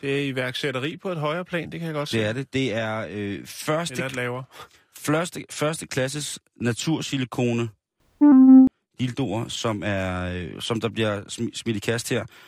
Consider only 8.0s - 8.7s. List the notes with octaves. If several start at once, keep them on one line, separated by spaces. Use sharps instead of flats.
D4
C4
C4